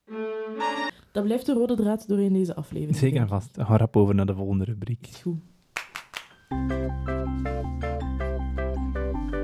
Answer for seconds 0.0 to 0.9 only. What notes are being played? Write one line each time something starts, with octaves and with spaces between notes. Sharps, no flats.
A3
C#4 D4 A#5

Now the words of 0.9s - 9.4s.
dat blijft de rode draad doorheen deze aflevering. Zeker en vast. Rap over naar de volgende rubriek. Is goed.